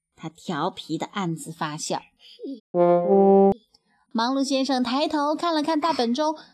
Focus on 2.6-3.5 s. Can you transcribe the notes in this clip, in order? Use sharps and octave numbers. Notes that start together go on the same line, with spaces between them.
F3
G3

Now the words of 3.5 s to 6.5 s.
忙碌先生抬头看了看大本钟。